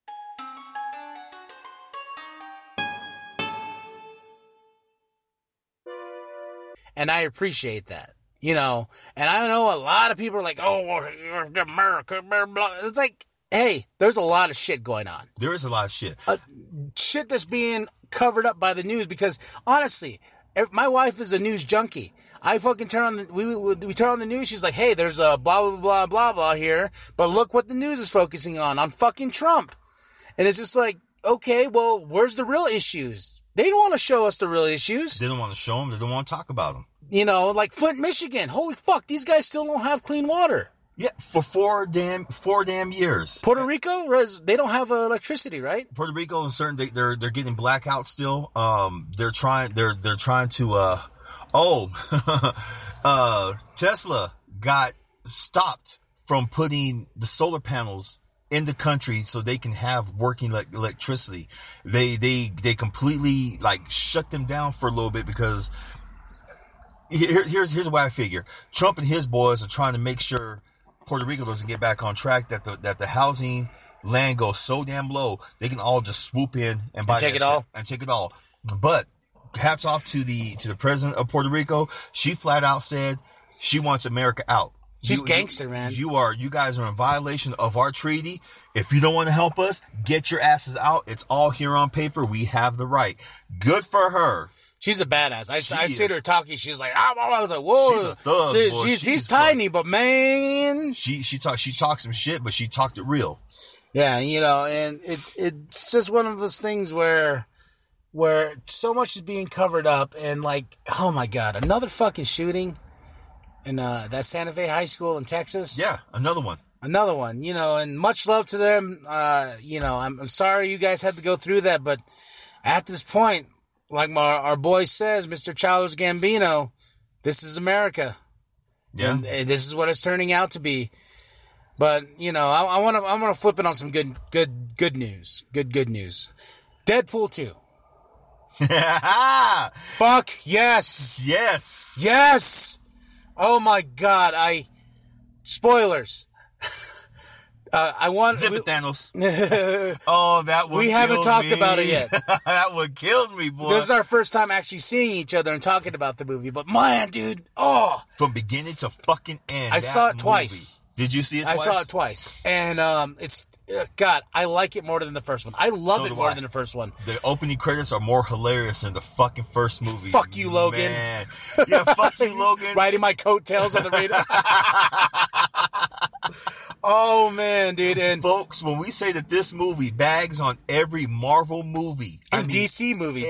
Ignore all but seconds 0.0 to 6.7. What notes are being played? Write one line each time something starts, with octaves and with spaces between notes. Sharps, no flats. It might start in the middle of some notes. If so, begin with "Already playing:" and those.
G#5
C4
C#6
G#5
D4
F#5
F#4
C5
C6
C#5
D#4
G5
G#5
A4
F4 B4 D5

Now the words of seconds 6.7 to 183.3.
and I appreciate that. You know, and I know a lot of people are like, "Oh, well, America." Blah, blah. It's like, hey, there's a lot of shit going on There is a lot of shit. Uh, shit that's being covered up by the news because honestly, if my wife is a news junkie. I fucking turn on the we, we we turn on the news. She's like, "Hey, there's a blah blah blah blah blah here," but look what the news is focusing on on fucking Trump, and it's just like, okay, well, where's the real issues? They don't want to show us the real issues, They don't want to show them. They don't want to talk about them. you know, like Flint, Michigan. Holy fuck, these guys still don't have clean water. Yeah, for four damn four damn years. Puerto Rico, they don't have electricity, right? Puerto Rico and certain they, they're they're getting blackout still. Um, they're trying they're they're trying to uh oh uh Tesla got stopped from putting the solar panels in the country so they can have working like electricity. They they they completely like shut them down for a little bit because here, here's here's what I figure. Trump and his boys are trying to make sure Puerto Rico doesn't get back on track. That the that the housing land goes so damn low they can all just swoop in and buy take it all? and take it all. But hats off to the to the president of Puerto Rico. She flat out said she wants America out. She's gangster, man. You are you guys are in violation of our treaty. If you don't want to help us, get your asses out. It's all here on paper. We have the right. Good for her. She's a badass. I, She I see is. her talking. She's like, ah, I was like, whoa. She's a thug, She- boy. she's, She's he's fuck- tiny, but man. She she talked she talked some shit, but she talked it real. Yeah, you know, and it it's just one of those things where where so much is being covered up and like, oh my god, another fucking shooting in uh, that Santa Fe High School in Texas. Yeah, another one. another one. You know, and much love to them. Uh, you know, I'm, I'm sorry you guys had to go through that, but at this point, like my, our boy says, Mr. Childish Gambino, this is America. Yeah. And, and this is what it's turning out to be. But you know, I want to I want to flip it on some good good good news. Good good news. Deadpool two. Fuck yes, yes. yes. Oh my god! I spoilers. uh, I want. Zip we- it, Thanos. oh, that would We haven't talked me. about it yet. that would kill me, boy. this is our first time actually seeing each other and talking about the movie. But man, dude, oh, From beginning to fucking end. I saw it movie. twice. Did you see it I saw it twice, and um, it's uh, God, I like it more than the first one. I love So it more I. than the first one. The opening credits are more hilarious than the fucking first movie. Fuck you, Logan. Man. Yeah, fuck you, Logan. Riding my coattails on the radio. Oh man, dude, and Folks, when we say that this movie bags on every Marvel movie, I and mean, DC movie too.